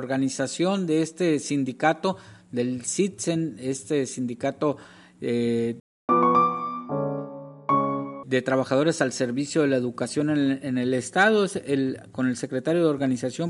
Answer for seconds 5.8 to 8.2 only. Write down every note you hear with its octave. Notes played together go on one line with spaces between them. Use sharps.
F3 B3 D6
C#6
D6
D3 G#3 C#4
C#3 G#3 C#4 C#6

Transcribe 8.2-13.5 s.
de trabajadores al servicio de la educación en, el Estado. El, con el secretario de organización